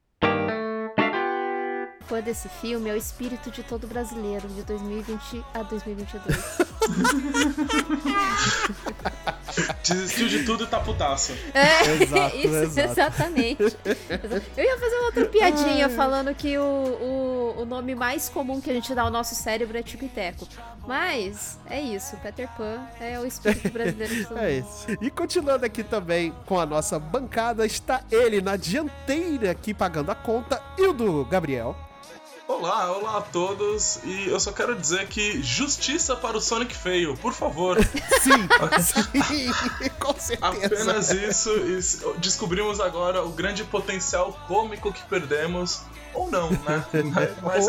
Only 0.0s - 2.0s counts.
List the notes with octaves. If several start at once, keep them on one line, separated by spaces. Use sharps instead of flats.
G2 D#3 A#3 G4
A3
G#3 D4 F#4 A4 E5 F5
B3 F4 G4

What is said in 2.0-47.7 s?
Pan desse filme é o espírito de todo brasileiro de 2020 a 2022. Desistiu de tudo e tá putaço. É, Exato, isso, exato. exatamente. Eu ia fazer uma outra piadinha falando que o, o, o nome mais comum que a gente dá ao nosso cérebro é Tico e Teco. Mas é isso, Peter Pan é o espírito brasileiro de todo É isso. E continuando aqui também com a nossa bancada, está ele na dianteira aqui pagando a conta, e o do Gabriel. Olá, olá a todos. E eu só quero dizer que justiça para o Sonic feio, por favor. Sim, sim, com certeza. Apenas isso. E descobrimos agora o grande potencial cômico que perdemos. Ou não, né? Mas,